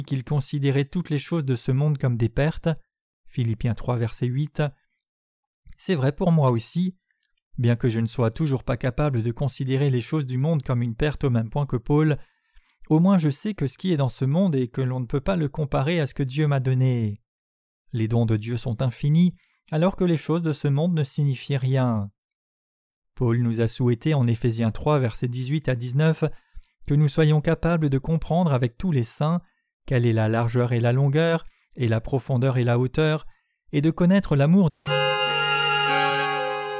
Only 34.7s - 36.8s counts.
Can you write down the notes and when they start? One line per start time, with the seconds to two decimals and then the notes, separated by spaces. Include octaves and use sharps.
34.87 D3 G#4 C5 F6
35.29 A#4
35.87 C#4 C#5 G5
36.37 C5